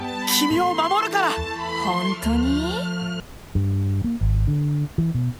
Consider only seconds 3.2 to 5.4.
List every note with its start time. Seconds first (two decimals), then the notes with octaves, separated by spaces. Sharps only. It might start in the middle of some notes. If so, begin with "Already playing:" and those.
3.55 G2
4.04 A#3
4.21 G#1
4.47 D3
4.98 E3
5.15 B2